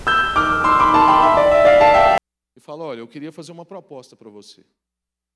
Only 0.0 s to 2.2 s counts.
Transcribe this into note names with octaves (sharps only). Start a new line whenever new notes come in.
E6 G6
D6 F6
C6 E6
B5 D6
A5 C6
G5 B5
E5
D5
E5
D5 F5
F5 A5
E5 G5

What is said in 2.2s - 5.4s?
e fala: olha, eu queria fazer uma proposta para você.